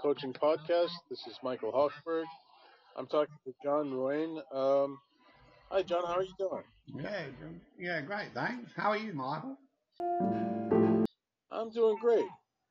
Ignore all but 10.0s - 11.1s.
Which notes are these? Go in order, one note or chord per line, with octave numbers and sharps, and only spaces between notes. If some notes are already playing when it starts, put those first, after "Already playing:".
Already playing: F4
A2 G3
A2 F3 A3 G4